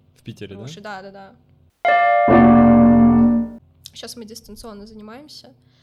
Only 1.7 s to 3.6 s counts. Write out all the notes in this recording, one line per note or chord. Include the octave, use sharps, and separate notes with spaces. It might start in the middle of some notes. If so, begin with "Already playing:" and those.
D5 F5
F1 A#3 D4 F#4